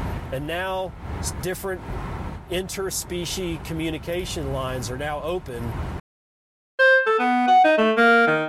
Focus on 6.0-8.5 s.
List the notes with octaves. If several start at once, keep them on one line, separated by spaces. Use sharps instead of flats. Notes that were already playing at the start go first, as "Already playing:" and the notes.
C5
A4
B3
F#5
D#4
A3
A#3
D#3